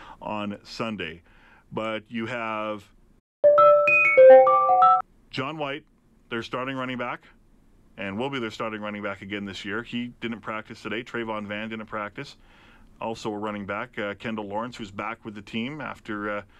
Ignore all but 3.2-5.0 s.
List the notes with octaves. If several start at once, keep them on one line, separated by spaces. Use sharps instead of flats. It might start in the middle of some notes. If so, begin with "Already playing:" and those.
D5
E6
D#7
C#7
C5
G5
D6
F#5
E6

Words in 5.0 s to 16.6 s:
John White, their starting running back, and will be their starting running back again this year. He didn't practice today. Travon Van didn't practice. Also, a running back, uh, Kendial Lawrence, who's back with the team after uh,